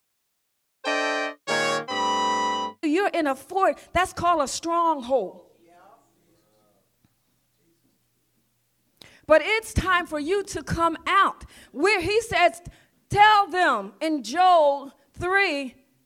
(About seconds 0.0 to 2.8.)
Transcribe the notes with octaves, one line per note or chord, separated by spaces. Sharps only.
D4 A4 C5 D#5 E5 G5
A#2 D#3 G#3 A#3 C#5
G2 A3 C4 B5